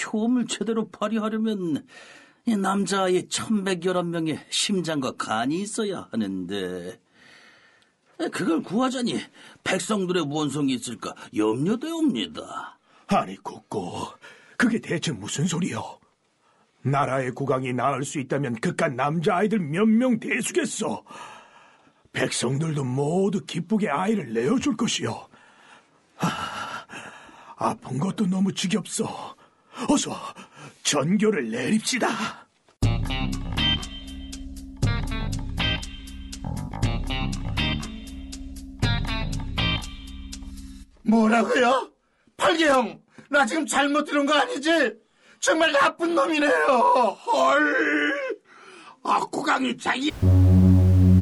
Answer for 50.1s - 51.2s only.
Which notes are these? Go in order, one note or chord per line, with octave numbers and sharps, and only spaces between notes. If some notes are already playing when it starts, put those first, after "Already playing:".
F#2
F#2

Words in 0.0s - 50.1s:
효험을 제대로 발휘하려면 이 남자아이 1111명의 심장과 간이 있어야 하는데 그걸 구하자니 백성들의 원성이 있을까 염려되옵니다. 아니 국구 그게 대체 무슨 소리요? 나라의 국왕이 나을 수 있다면 그깟 남자아이들 몇명 대수겠어. 백성들도 모두 기쁘게 아이를 내어줄 것이요. 하, 아픈 것도 너무 지겹소. 어서 전교를 내립시다. 뭐라고요? 팔개형, 나 지금 잘못 들은 거 아니지? 정말 나쁜 놈이네요. 헐! 아, 국왕이 자기